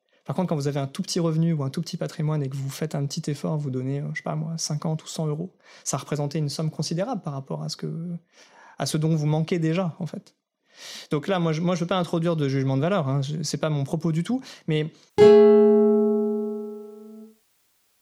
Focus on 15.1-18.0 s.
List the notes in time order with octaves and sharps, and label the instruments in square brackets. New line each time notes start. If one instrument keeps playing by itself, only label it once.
[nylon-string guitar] A3 G#4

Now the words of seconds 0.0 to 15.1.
Par contre, quand vous avez un tout petit revenu ou un tout petit patrimoine et que vous faites un petit effort, vous donnez, euh, je sais pas moi, 50 ou 100 euros, ça représentait une somme considérable par rapport à ce dont vous manquez déjà, en fait. Donc là, moi, je, moi, je veux pas introduire de jugement de valeur, hein, c'est pas mon propos du tout, mais